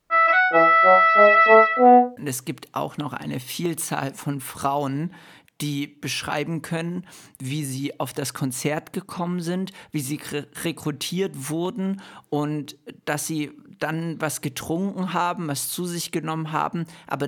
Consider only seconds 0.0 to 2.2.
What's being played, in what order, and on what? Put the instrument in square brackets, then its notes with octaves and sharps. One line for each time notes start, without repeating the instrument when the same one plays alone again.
[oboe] E5
E5
F#5
[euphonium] E3 [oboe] E5
[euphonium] F#3
G#3
A3
B3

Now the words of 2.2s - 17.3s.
Und es gibt auch noch eine Vielzahl von Frauen, die beschreiben können, wie sie auf das Konzert gekommen sind, wie sie rekrutiert wurden und dass sie dann was getrunken haben, was zu sich genommen haben, aber